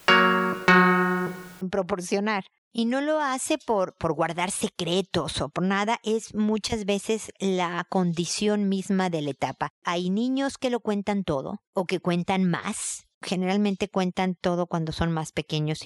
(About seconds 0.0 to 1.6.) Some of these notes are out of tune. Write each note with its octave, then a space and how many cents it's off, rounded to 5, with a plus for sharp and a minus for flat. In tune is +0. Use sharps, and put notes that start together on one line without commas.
F#3 -5 A#3 +0 C#5 +20
F#3 -40 F#4 +0